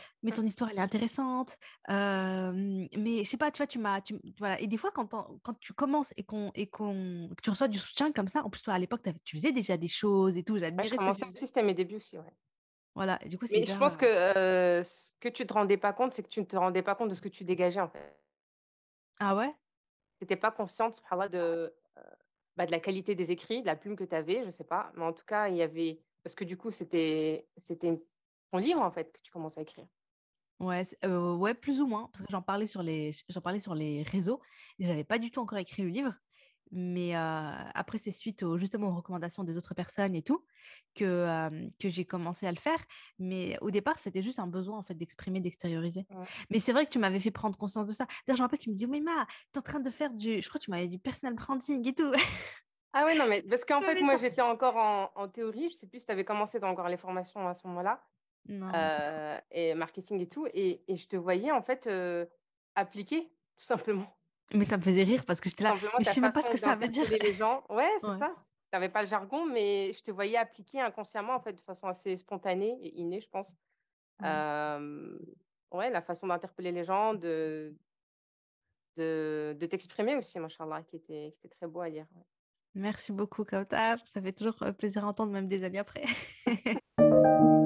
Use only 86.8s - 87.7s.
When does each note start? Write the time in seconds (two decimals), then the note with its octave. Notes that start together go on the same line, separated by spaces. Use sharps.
86.98 D#3 A#3 D5
87.11 C5 D#5
87.24 D#5 G5
87.39 D#3 A#3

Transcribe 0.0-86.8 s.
mais ton histoire, elle est intéressante. Euh, mais je sais pas, tu vois, tu m'as. Voilà. Et des fois, quand, quand tu commences et, qu'on, et qu'on, que tu reçois du soutien comme ça, en plus, toi, à l'époque, tu faisais déjà des choses et tout. J'admirais ouais, je commençais aussi, c'était mes débuts aussi, ouais. Voilà, du coup, c'est. Mais je pense que euh, ce que tu te rendais pas compte, c'est que tu ne te rendais pas compte de ce que tu dégageais, en fait. Ah ouais? Tu n'étais pas consciente, par là, de, euh, bah, de la qualité des écrits, de la plume que tu avais, je sais pas. Mais en tout cas, il y avait. Parce que du coup, c'était, c'était ton livre, en fait, que tu commences à écrire. Ouais, euh, ouais, plus ou moins, parce que j'en parlais sur les, j'en parlais sur les réseaux. Et j'avais pas du tout encore écrit le livre, mais euh, après c'est suite aux, justement aux recommandations des autres personnes et tout que euh, que j'ai commencé à le faire. Mais au départ, c'était juste un besoin en fait d'exprimer, d'extérioriser. Mais c'est vrai que tu m'avais fait prendre conscience de ça. D'ailleurs, je me rappelle, tu me dis, mais ma, es en train de faire du, je crois que tu m'avais dit personal branding et tout. Ah ouais, non, mais parce qu'en fait, moi, j'étais encore en, en, théorie. Je sais plus si tu avais commencé encore les formations à ce moment-là. Euh, et marketing et tout. Et, et, je te voyais en fait euh, appliquer, tout simplement. Mais ça me faisait rire parce que j'étais là. Mais je sais même pas ce que ça veut dire. Les gens. Ouais, c'est ça. Tu n'avais pas le jargon, mais je te voyais appliquer inconsciemment, en fait, de façon assez spontanée et innée, je pense. Euh, ouais, la façon d'interpeller les gens, de, de, de t'exprimer aussi, machallah, qui était, qui était très beau à lire. Merci beaucoup, Kautar. Ça fait toujours euh, plaisir à entendre, même des années après.